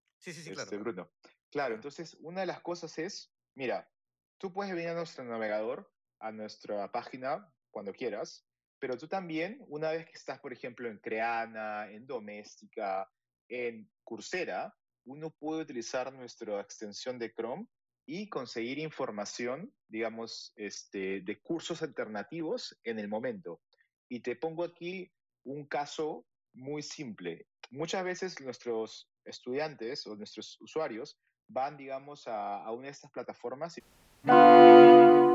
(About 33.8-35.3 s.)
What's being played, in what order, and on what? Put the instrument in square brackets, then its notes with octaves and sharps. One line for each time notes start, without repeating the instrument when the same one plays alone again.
[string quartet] D3 B3 [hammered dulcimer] F4 F#5 [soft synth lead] F5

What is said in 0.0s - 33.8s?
Sí, sí, sí, este, claro. Bruno. Claro, entonces una de las cosas es, mira, tú puedes venir a nuestro navegador, a nuestra página cuando quieras, pero tú también, una vez que estás, por ejemplo, en Creana, en Doméstica, en Coursera, uno puede utilizar nuestra extensión de Chrome y conseguir información, digamos, este, de cursos alternativos en el momento. Y te pongo aquí un caso muy simple. Muchas veces nuestros estudiantes o nuestros usuarios van, digamos, a, una de estas plataformas y